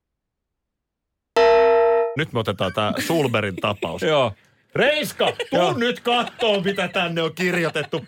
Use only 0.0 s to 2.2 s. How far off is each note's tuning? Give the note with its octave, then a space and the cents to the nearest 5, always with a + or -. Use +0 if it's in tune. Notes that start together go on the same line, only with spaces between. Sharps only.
A#4 +5 E5 +35 A5 +0